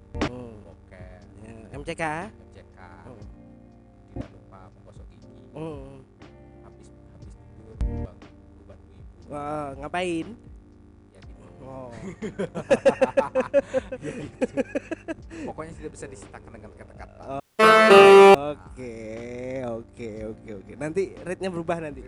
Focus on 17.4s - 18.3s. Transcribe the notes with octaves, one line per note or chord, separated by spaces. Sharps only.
A#2 F3 A3
G2 D3 F3 G3